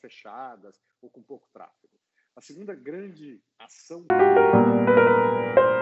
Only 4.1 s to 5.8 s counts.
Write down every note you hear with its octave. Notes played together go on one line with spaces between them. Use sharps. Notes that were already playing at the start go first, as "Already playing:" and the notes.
Already playing: G#2 F4 F#4
G4
A#4
A#2 G3 B3
B4
A#4
B4
C5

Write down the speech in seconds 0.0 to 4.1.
fechadas ou com pouco tráfego. A segunda grande ação